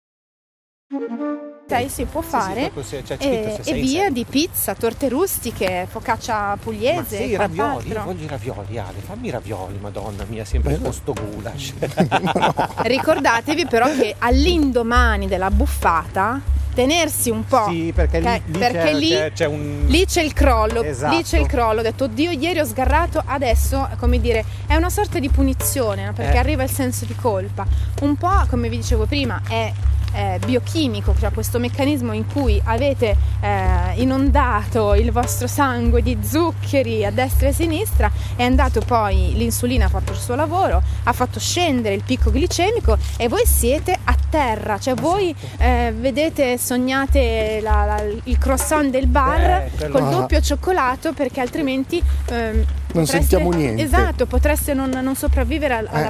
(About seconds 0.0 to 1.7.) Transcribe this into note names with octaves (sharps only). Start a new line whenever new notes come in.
C#4
A#4
A#3
D4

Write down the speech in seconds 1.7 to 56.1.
6 si può fare. se- c'è scritto e, e via sei. di pizza, torte rustiche, focaccia Ma pugliese. sì, i ravioli, io voglio i ravioli, Ale, fammi i ravioli, madonna mia, sempre con sto goulash. Ricordatevi però che all'indomani della buffata tenersi un po'. Sì, perché lì- lì Perché c'è- lì, c'è- c'è un- lì c'è il crollo. Esatto. Lì c'è il crollo. Ho detto, oddio, ieri ho sgarrato, adesso, come dire, è una sorta di punizione, no? perché Eh. arriva il senso di colpa. Un po', come vi dicevo prima, è eh, biochimico, cioè questo meccanismo in cui avete eh, inondato il vostro sangue di zuccheri a destra e a sinistra, è andato poi, l'insulina ha fatto il suo lavoro, ha fatto scendere il picco glicemico e voi siete a terra, cioè voi eh, vedete, sognate la- la- il croissant del bar Eh, col doppio cioccolato perché altrimenti ehm, Non potreste- sentiamo niente. Esatto, potreste non, non sopravvivere al- alla Eh.